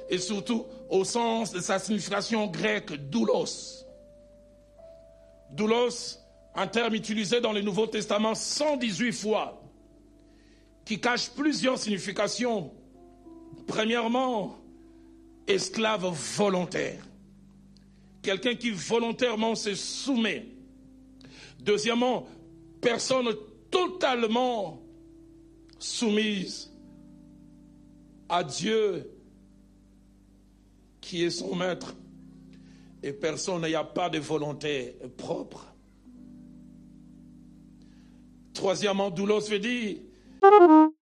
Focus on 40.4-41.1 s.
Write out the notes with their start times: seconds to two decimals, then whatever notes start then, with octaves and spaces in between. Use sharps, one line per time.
40.43 G4
40.51 G#4
40.59 F4
40.67 D#4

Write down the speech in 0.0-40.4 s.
et surtout au sens de sa signification grecque doulos. Doulos, un terme utilisé dans le Nouveau Testament 118 fois qui cache plusieurs significations. Premièrement, esclave volontaire. Quelqu'un qui volontairement se soumet. Deuxièmement, personne totalement soumise à Dieu qui est son maître. Et personne n'y pas de volonté propre. Troisièmement, doulos veut dire